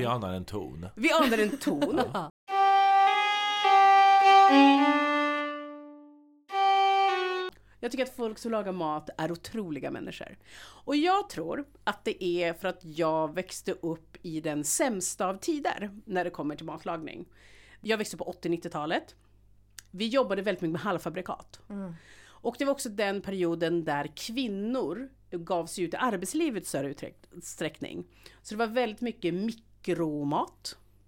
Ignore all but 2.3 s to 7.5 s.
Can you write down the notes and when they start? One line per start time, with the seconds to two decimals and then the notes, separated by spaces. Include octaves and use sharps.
2.50 G4
3.07 G#4
3.64 G4
4.22 G4
4.50 C#4
4.79 D4
6.51 G4
7.08 F#4